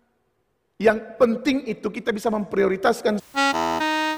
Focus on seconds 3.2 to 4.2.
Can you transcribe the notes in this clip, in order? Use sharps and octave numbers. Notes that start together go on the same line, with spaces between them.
C#4
E2
D#4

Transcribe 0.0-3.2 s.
yang penting itu kita bisa memprioritaskan